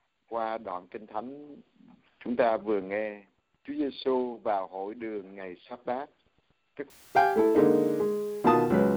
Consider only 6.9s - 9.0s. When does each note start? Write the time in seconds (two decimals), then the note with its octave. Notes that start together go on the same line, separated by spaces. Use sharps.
7.15 G4 F5 G5 G#5
7.36 A3 E4 A4
7.55 D3 G#3 A#3 D#4
8.00 G#3
8.44 B2 D#3 B3 F4 A5 D#6
8.70 C#2 F#3 B4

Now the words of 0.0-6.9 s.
qua đoạn kinh thánh chúng ta vừa nghe Chúa Giêsu vào hội đường ngày sắp bát tức